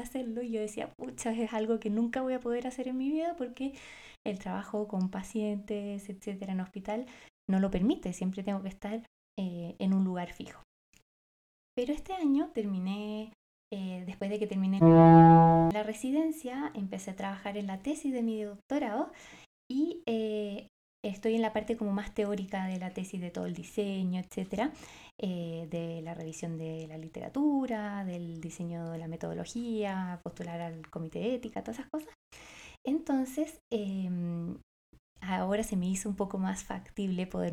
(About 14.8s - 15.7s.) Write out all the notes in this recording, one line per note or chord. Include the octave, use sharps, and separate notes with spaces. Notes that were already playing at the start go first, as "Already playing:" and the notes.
Already playing: E3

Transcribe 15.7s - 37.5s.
la residencia, empecé a trabajar en la tesis de mi doctorado y eh, estoy en la parte como más teórica de la tesis de todo el diseño, etcétera, de la revisión de la literatura, del diseño de la metodología, postular al comité de ética, todas esas cosas. Entonces, em, ahora se me hizo un poco más factible poder